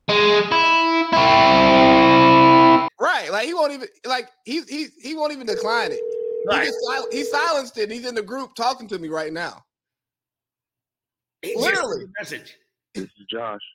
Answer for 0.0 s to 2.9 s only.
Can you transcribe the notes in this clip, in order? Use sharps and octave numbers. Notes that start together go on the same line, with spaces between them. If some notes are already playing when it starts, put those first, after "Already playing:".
G#3
E4
C4 E4